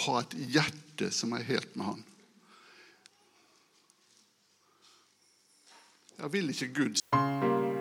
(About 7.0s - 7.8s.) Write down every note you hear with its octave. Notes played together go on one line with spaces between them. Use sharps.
C#3 C6
G3 A#3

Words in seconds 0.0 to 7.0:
ha et hjerte som er helt med Han. Jeg vil ikke Gud